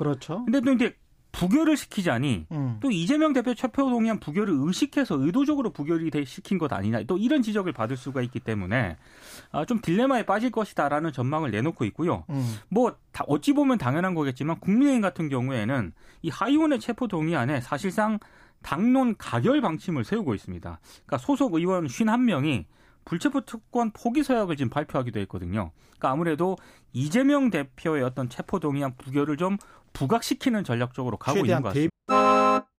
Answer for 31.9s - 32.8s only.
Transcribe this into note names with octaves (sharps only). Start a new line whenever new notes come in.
G#3 C4 E6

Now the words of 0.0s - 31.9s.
그렇죠. 근데 또 이제 부결을 시키자니 음. 또 이재명 대표 체포 동의안 부결을 의식해서 의도적으로 부결이 시킨 것 아니냐 또 이런 지적을 받을 수가 있기 때문에 아, 좀 딜레마에 빠질 것이다라는 전망을 내놓고 있고요. 음. 뭐 어찌 보면 당연한 거겠지만 국민의힘 같은 경우에는 이 하이원의 체포 동의안에 사실상 당론 가결 방침을 세우고 있습니다. 그러니까 소속 의원 51명이 불체포 특권 포기 서약을 지금 발표하기도 했거든요. 그러니까 아무래도 이재명 대표의 어떤 체포 동의안 부결을 좀 부각시키는 전략적으로 가고 있는 것 같습니다.